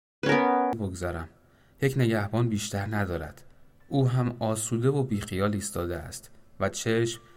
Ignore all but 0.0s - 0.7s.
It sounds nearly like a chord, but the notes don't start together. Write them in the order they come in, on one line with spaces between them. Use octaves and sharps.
B4 C#4 A#4 B3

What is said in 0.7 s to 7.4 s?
بگذرم. یک نگهبان بیشتر ندارد. او هم آسوده و بیخیال ایستاده است و چشم